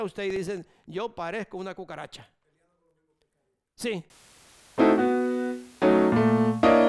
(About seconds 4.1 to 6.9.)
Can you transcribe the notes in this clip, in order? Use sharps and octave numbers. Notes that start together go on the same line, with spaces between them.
A3 C4 D#4 E4 F#4 A4
B3 F#4
F#3 A3 C#4 D#4
A#2 A3
A#3 D4 E4 C#5 D#5